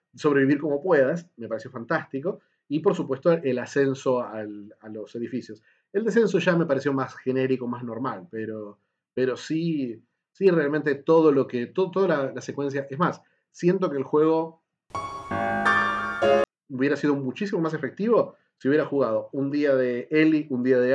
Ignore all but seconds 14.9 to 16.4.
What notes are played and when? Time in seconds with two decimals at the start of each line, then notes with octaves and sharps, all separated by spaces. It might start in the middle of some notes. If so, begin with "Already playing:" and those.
14.95 C#6
15.31 G#1
15.66 C#6 D6 F6 G6 A6
16.22 G#3 F4 C#5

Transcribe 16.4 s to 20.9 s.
hubiera sido muchísimo más efectivo si hubiera jugado un día de Ellie, un día de